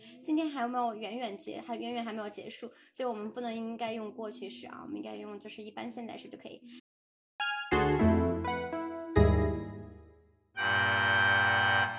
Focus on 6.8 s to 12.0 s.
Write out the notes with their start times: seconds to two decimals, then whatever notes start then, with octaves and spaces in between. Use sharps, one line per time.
7.40 G#5 F6 G#6
7.71 D2 D3 F#4 G#4 A5 C6
7.99 F2 A3 E4
8.44 B4 F#5
8.72 E4
9.16 D#2 G#2 G3 E4 G#4 A#6
10.57 G2 A#2 F#5 G5 G6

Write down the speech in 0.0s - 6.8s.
今天还没有远远结，还远远还没有结束，所以我们不能应该用过去式啊，我们应该用就是一般现在时就可以。